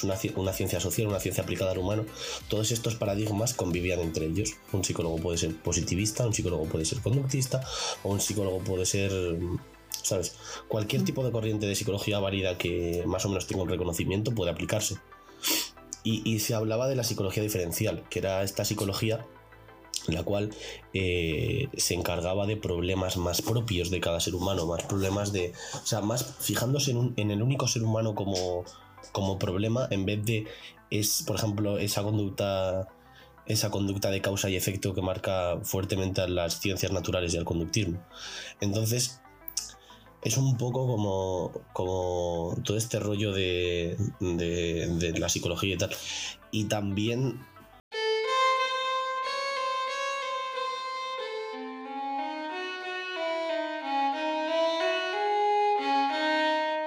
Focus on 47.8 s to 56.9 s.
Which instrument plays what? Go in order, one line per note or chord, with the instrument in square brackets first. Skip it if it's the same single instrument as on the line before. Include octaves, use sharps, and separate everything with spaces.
[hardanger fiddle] A4
C5
C5
C#5
C5
C#5
C5
C5
A4
C4
C#4
D#4
F#4
F#4
E4
D#4
C#4
D#4
E4
F#4
G#4
C#4
D#4